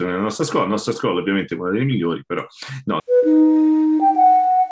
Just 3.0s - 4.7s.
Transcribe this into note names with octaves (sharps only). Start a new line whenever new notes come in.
B4
D#4
G5
F#5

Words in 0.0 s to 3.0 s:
nella nostra scuola, la nostra scuola ovviamente è una delle migliori, però no,